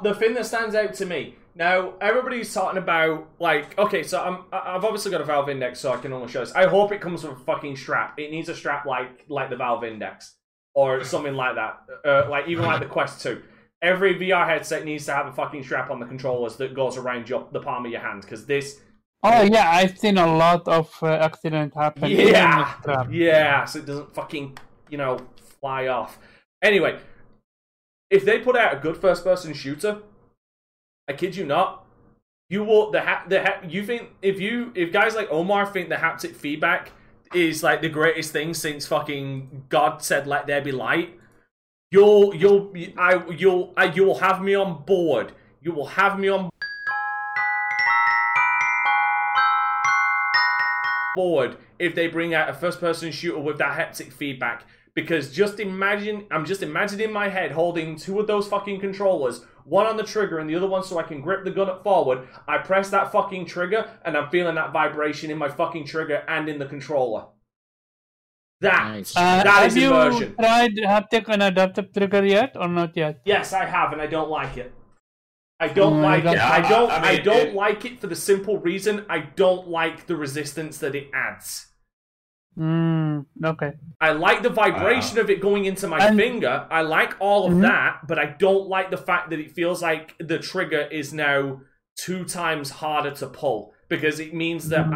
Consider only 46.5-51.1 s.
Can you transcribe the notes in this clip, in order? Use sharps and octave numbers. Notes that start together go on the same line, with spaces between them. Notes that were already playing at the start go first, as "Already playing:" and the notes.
G#6
G#5 C6 E6 G#6
G#5 C6 D#6 F#6 B6
C7
B6
A#5 C#6 E6 A#6
A#6
B6
B5 D#6 F#6 D7
C7
G#5 C#6 F#6
C6 E6 G6
C#6 F#6 C7
B5 D#6 F#6 A#6
A#6
C#6 F#6 A#6